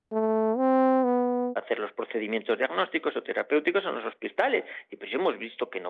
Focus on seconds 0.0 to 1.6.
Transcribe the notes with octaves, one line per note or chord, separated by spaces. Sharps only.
A3
C4
B3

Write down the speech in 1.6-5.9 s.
hacer los procedimientos diagnósticos o terapéuticos en los hospitales y pues hemos visto que no